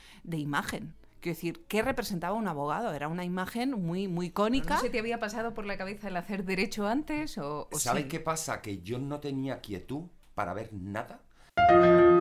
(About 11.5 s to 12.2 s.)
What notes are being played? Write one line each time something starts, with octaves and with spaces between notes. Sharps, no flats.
F5
F3 D#5
F3
F3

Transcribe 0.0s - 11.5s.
de imagen. Quiero decir, ¿qué representaba un abogado? Era una imagen muy, muy icónica. ¿No se te había pasado por la cabeza el hacer derecho antes o, o ¿Sabes sí? qué pasa? Que yo no tenía quietud para ver nada